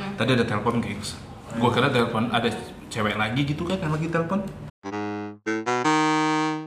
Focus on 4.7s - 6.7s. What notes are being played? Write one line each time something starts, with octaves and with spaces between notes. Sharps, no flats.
G2
G#2
A2
B2
D#3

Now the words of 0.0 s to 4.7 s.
Tadi ada telepon gengs gue kira telepon ada cewek lagi gitu kan yang lagi telepon